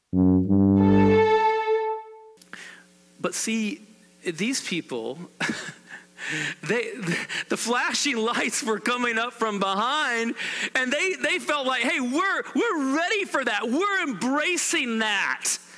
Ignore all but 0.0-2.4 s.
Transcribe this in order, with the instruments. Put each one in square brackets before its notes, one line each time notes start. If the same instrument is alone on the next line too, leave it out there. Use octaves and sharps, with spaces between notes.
[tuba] F#2
G2
[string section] A4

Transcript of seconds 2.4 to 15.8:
But see, these people they, the flashing lights were coming up from behind, and they, they felt like, hey, we're, we're ready for that. We're embracing that.